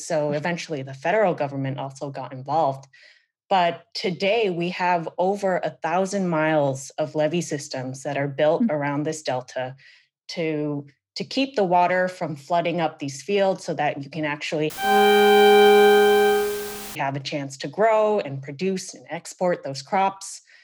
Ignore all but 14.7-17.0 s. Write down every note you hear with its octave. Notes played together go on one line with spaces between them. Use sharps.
G#3 G5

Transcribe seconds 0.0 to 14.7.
So eventually the federal government also got involved. But today we have over a thousand miles of levee systems that are built mm-hmm. around this delta to to keep the water from flooding up these fields so that you can actually